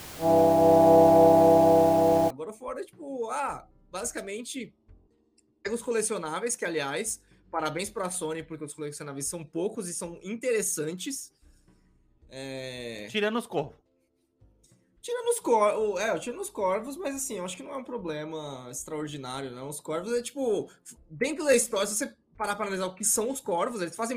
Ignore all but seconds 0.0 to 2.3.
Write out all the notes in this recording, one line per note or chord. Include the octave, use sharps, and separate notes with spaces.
G2 E3